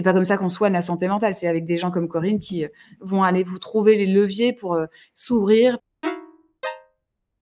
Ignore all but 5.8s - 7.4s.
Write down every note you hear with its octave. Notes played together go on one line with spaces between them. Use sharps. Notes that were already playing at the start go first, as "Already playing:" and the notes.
D#4 E4 F#4 F5
C5 D#5 A5 A#5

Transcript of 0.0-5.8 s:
pas comme ça qu'on soigne la santé mentale. C'est avec des gens comme Corinne qui euh, vont aller vous trouver les leviers pour euh, s'ouvrir,